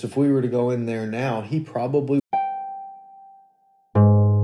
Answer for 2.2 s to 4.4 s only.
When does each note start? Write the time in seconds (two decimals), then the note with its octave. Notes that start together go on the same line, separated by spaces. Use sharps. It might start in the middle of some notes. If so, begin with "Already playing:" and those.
2.33 G5
3.95 G#2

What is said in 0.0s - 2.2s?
if we were to go in there now, he probably